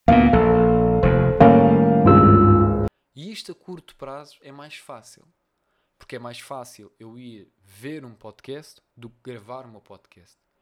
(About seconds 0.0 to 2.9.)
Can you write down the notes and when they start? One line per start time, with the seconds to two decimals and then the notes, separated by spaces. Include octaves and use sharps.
0.08 D2 A#2 A#3 B3 F5
0.33 A#1 A4
1.03 F1 D#2 C5
1.40 A2 D#3 G3 A#3 C#4 A#4 F5
2.05 G#1 C#2 G2 F4 E6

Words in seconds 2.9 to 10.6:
E isto a curto prazo é mais fácil. Porque é mais fácil eu ir ver um podcast do que gravar o meu podcast.